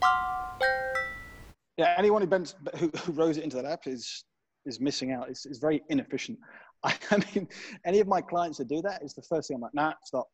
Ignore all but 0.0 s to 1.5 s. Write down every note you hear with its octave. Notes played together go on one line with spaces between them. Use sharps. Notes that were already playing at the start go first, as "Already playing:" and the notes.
F#5 C6 D6 E6 F6
C5 G5 G6 A#6
E6 B6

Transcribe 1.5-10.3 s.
Yeah, anyone who bends who, who rows it into the lap is is missing out. It's, it's very inefficient. I, I mean, any of my clients that do that is the first thing I'm like, nah, stop